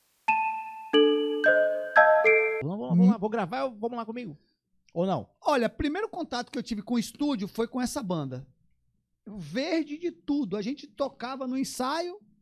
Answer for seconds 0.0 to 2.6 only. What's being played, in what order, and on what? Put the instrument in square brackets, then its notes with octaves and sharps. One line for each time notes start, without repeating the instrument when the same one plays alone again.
[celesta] A5 D#7 E7
D4 A4 F#7
C5 D#5 G6
D#5 F5 A5 E6 G6 G#6
A4 C7 D7